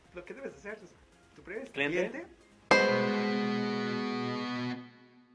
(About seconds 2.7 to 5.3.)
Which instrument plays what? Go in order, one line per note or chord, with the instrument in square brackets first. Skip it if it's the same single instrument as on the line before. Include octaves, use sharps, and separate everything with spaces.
[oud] G#3 B4 [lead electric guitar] B3 F#4 [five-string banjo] C5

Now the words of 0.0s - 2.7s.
lo que debes hacer es tu primer Cliente. cliente,